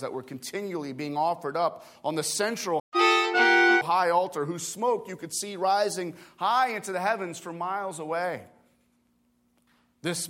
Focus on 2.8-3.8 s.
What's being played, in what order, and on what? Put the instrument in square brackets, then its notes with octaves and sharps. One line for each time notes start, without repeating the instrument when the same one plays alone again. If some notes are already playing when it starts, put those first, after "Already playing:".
[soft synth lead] F4 [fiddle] G4 A4 [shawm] D#6
[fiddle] A#3 G4 [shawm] F#5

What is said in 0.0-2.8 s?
that were continually being offered up on the central